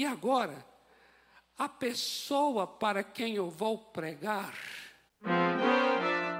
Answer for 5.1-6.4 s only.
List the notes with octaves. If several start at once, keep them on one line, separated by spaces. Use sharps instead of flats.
F3 G#3 B3 C4
B3 C#4 A#4 C5 G5
F3 D4 D5 E5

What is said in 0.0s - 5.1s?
agora, a pessoa para quem eu vou pregar,